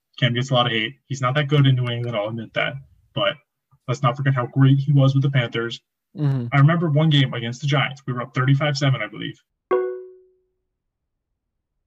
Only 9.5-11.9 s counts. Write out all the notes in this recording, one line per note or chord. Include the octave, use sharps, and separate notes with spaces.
F#4 B4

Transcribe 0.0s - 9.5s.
Cam gets a lot of hate. He's not that good in New England. I'll admit that. But let's not forget how great he was with the Panthers. Mhm. I remember one game against the Giants. We were up 35-7, I believe.